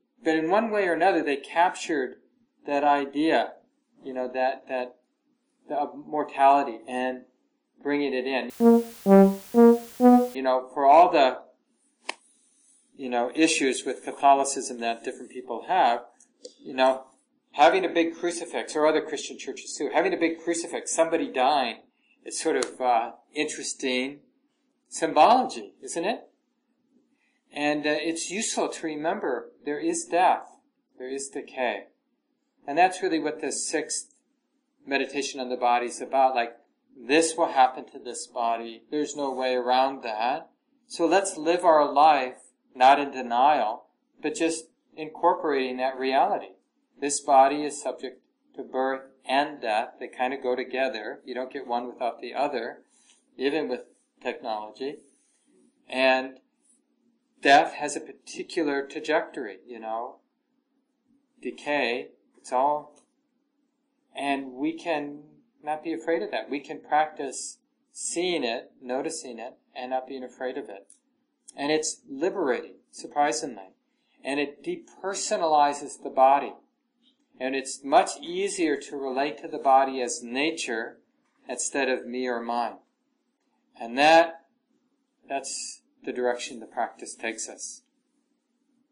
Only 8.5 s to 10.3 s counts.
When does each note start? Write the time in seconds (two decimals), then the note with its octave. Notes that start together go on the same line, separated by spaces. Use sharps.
8.61 A#3
9.07 G3
9.55 A#3
10.01 B3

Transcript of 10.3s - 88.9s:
You know, for all the, you know, issues with Catholicism that different people have, you know, having a big crucifix, or other Christian churches too, having a big crucifix, somebody dying, is sort of uh, interesting symbology, isn't it? And uh, it's useful to remember there is death, there is decay. And that's really what the sixth meditation on the body is about. Like, this will happen to this body. There's no way around that. So let's live our life not in denial, but just incorporating that reality. This body is subject to birth and death. They kind of go together. You don't get one without the other, even with technology. And death has a particular trajectory, you know. Decay, it's all, and we can not be afraid of that. We can practice seeing it, noticing it, and not being afraid of it. And it's liberating, surprisingly. And it depersonalizes the body. And it's much easier to relate to the body as nature instead of me or mine. And that, that's the direction the practice takes us.